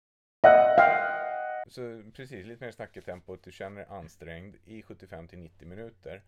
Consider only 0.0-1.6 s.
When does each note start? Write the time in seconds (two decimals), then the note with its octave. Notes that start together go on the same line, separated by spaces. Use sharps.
0.44 D#5 E5 F#5 F#6
0.78 F5 G5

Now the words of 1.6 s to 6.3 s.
så precis, lite mer att du känner dig ansträngd i 75 till 90 minuter.